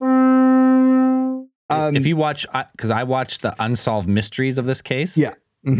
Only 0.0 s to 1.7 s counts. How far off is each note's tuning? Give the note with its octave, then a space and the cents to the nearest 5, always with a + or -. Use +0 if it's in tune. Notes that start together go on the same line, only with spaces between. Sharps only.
C4 -15